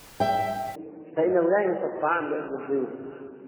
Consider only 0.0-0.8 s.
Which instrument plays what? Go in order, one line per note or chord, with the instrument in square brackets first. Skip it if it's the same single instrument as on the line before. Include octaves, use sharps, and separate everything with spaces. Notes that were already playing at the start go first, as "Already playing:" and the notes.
[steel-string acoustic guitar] E5 G5